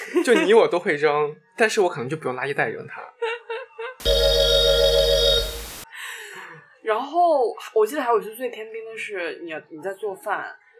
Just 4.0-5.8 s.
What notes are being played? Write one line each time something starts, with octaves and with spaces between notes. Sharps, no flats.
G#1 A#4 C#5 D#5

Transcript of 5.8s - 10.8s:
然后我记得还有一次最天兵的是，你你在做饭，